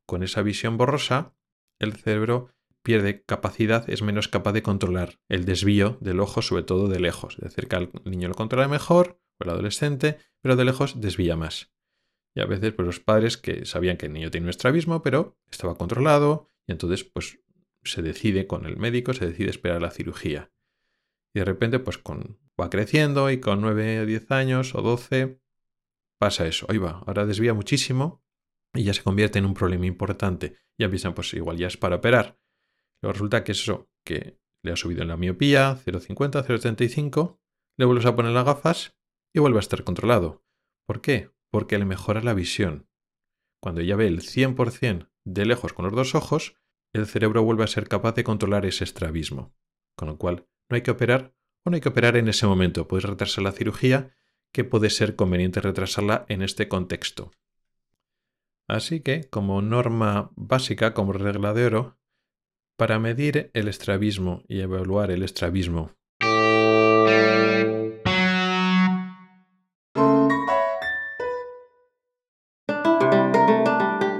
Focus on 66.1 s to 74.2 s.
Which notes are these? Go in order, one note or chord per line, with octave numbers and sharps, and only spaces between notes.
A2 G4
G3
F#3
C#3 A3 A#3 A4 C6
B5 C#6 A#6
C#5 E5 F#5 B5 C#6
A6
B4
D4
E4
C3
G3
A#4
A3
D4
G3
G4